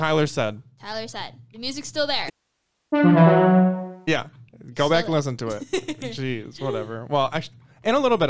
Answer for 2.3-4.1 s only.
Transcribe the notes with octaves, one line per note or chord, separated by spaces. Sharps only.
D4
F3
E3
F#3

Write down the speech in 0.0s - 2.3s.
Tyler said. Tyler said the music's still there.